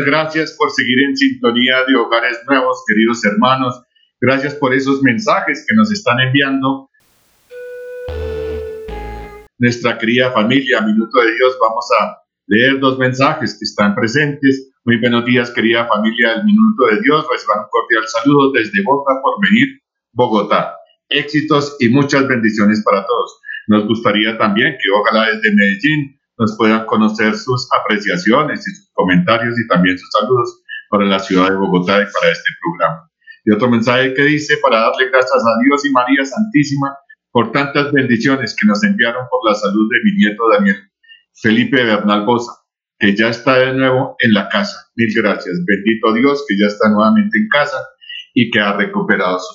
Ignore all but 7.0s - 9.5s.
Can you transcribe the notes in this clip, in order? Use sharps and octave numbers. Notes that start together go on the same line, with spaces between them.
B4
D#2 A4
A1 G#4 G#5